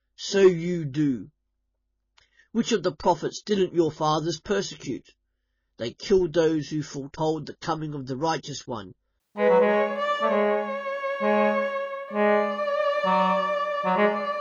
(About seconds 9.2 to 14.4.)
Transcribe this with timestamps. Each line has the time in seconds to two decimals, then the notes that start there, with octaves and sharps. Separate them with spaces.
9.37 G#3 B4
9.49 F#3
9.61 G#3
9.69 C#5
9.99 D5
10.22 A3
10.30 G#3 C#5
11.22 G#3
12.13 G#3 D5
13.05 F#3
13.85 F#3
13.97 G#3 D5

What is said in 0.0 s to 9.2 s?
so you do. Which of the prophets didn't your fathers persecute? They killed those who foretold the coming of the righteous one,